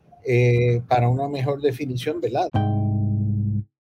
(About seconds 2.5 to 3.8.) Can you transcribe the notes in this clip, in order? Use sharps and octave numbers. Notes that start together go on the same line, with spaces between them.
C2 G#2 G5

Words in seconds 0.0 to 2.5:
eh, para una mejor definición ¿verdad?